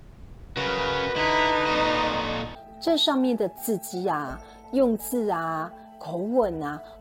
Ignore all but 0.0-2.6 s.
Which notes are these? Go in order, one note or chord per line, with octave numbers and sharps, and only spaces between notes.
C#3 F#4 A#4 B4
D3 D#4 E4
A#2 F#4 A4 D#5